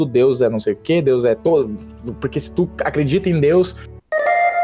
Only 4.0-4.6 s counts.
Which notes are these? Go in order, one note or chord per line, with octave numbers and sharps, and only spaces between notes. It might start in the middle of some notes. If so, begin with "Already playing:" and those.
D#5
D5
F5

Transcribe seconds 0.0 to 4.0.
Deus é não sei o que, Deus é todo. Porque se tu acredita em Deus,